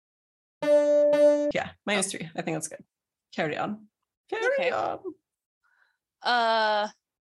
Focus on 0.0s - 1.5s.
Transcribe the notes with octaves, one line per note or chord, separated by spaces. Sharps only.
D4
D4